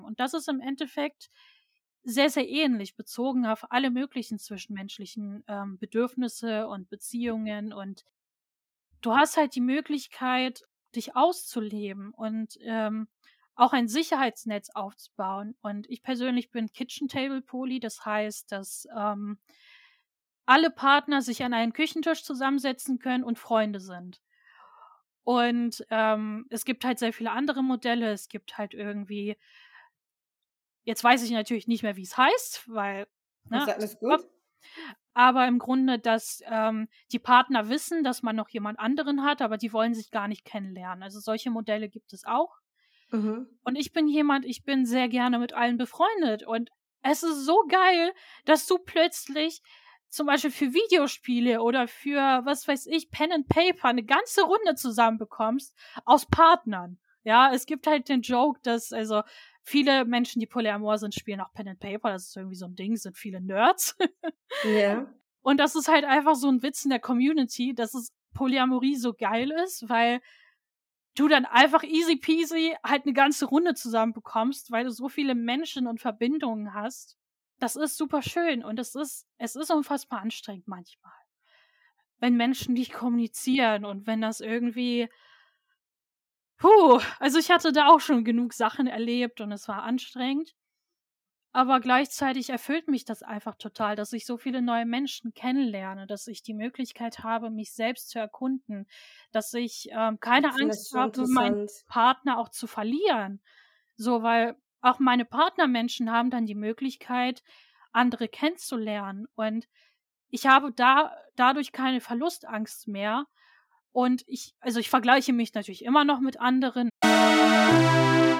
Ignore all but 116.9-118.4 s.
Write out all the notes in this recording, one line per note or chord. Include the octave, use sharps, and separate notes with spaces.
A3 D#4 E5 F#5
C3 E4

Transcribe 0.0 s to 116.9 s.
Und das ist im Endeffekt sehr, sehr ähnlich, bezogen auf alle möglichen zwischenmenschlichen ähm, Bedürfnisse und Beziehungen. Und du hast halt die Möglichkeit, dich auszuleben und ähm, auch ein Sicherheitsnetz aufzubauen. Und ich persönlich bin Kitchen Table Poly, das heißt, dass ähm, alle Partner sich an einen Küchentisch zusammensetzen können und Freunde sind. Und ähm, es gibt halt sehr viele andere Modelle. Es gibt halt irgendwie, jetzt weiß ich natürlich nicht mehr, wie es heißt, weil. Ne, ist alles gut? Aber im Grunde, dass ähm, die Partner wissen, dass man noch jemand anderen hat, aber die wollen sich gar nicht kennenlernen. Also solche Modelle gibt es auch. Mhm. Und ich bin jemand, ich bin sehr gerne mit allen befreundet. Und es ist so geil, dass du plötzlich zum Beispiel für Videospiele oder für, was weiß ich, Pen and Paper eine ganze Runde zusammenbekommst aus Partnern. Ja, es gibt halt den Joke, dass also viele Menschen, die Polyamor sind, spielen auch Pen and Paper. Das ist irgendwie so ein Ding, sind viele Nerds. Ja. Yeah. Und das ist halt einfach so ein Witz in der Community, dass es Polyamorie so geil ist, weil du dann einfach easy peasy halt eine ganze Runde zusammen bekommst, weil du so viele Menschen und Verbindungen hast. Das ist super schön und es ist, es ist unfassbar anstrengend manchmal. Wenn Menschen nicht kommunizieren und wenn das irgendwie, puh, also ich hatte da auch schon genug Sachen erlebt und es war anstrengend. Aber gleichzeitig erfüllt mich das einfach total, dass ich so viele neue Menschen kennenlerne, dass ich die Möglichkeit habe, mich selbst zu erkunden, dass ich ähm, keine Angst habe, meinen Partner auch zu verlieren. So, weil auch meine Partnermenschen haben dann die Möglichkeit, andere kennenzulernen. Und ich habe da dadurch keine Verlustangst mehr. Und ich, also ich vergleiche mich natürlich immer noch mit anderen.